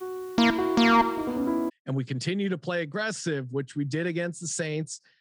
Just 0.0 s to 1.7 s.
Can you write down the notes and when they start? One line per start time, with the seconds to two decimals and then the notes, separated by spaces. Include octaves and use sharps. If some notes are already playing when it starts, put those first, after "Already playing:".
Already playing: F#4
0.38 A#3 E4
0.58 F#4
0.77 A#3
1.17 D#4
1.27 B3
1.36 C#4
1.47 E4